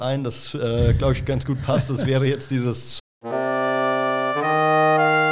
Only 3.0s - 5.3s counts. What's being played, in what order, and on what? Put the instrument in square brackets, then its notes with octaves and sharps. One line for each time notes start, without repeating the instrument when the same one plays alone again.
[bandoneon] A#2
[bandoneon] C3 [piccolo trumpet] D5
[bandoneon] D3
[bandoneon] D#3 [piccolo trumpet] D#5
[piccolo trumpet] F5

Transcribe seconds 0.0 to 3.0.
ein, das, äh, glaube ich, ganz gut passt. Das wäre jetzt dieses